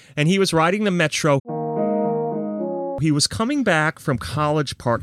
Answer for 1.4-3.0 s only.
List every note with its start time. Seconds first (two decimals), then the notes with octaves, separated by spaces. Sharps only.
1.48 D#3 A#3
1.76 G#3 D#4
2.04 D#3
2.31 G#3 D#4
2.59 F3 C#4